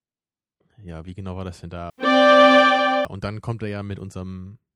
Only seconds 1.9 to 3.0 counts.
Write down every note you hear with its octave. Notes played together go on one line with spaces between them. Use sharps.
C4 D5 G5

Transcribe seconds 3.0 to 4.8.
Und dann kommt er ja mit unserem